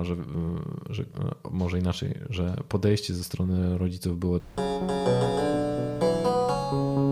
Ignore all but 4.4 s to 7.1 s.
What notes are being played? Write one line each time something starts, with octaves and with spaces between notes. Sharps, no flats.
C#3 F#3
F#3
C#3
B2 F#3
C#3
B2
D3
B2
B2
E3 F#3
A3 B3
C#3 C#4
C#3
C#3